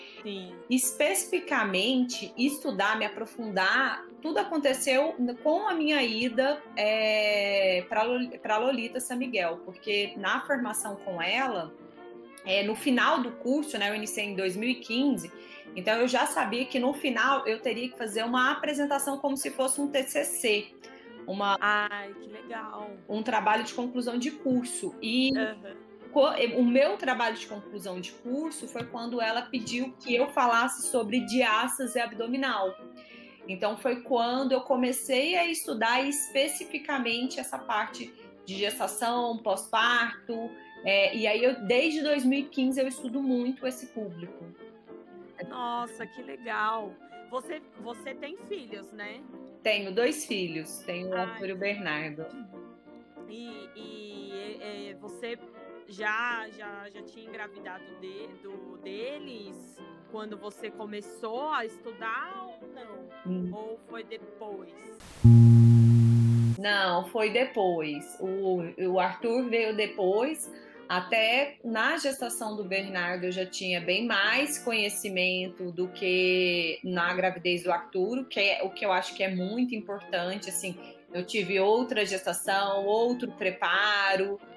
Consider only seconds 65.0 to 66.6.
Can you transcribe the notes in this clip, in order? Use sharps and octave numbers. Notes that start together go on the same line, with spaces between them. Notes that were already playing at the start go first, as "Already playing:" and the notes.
A#2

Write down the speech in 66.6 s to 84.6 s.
Não, foi depois. O, o Arthur veio depois. Até na gestação do Bernardo eu já tinha bem mais conhecimento do que na gravidez do Arturo, que é o que eu acho que é muito importante. Assim, eu tive outra gestação, outro preparo.